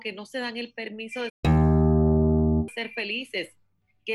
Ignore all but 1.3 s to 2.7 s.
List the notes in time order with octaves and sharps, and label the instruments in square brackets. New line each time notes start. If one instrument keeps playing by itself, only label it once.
[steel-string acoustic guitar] D#2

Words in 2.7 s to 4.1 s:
ser felices, que